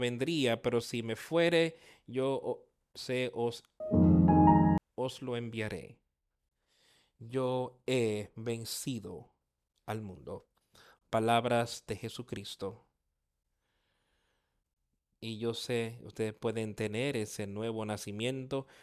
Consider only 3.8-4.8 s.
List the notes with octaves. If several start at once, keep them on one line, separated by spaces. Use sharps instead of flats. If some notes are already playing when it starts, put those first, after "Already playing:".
Already playing: D#5
F2 D#3 G#3
F2 D#3 G#3 G#5
A#5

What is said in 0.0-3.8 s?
vendría, pero si me fuere, yo se os,